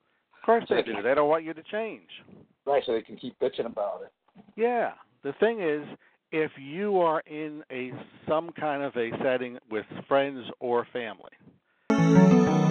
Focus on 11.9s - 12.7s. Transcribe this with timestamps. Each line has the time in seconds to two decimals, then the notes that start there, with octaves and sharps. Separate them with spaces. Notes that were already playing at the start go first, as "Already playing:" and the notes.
Already playing: A3 C#4 A4
11.98 E3
12.15 F#3
12.31 B3
12.47 D#3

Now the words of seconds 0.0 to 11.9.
Of course they do. They don't want you to change. right? So they can keep bitching about it. Yeah. The thing is, if you are in a some kind of a setting with friends or family,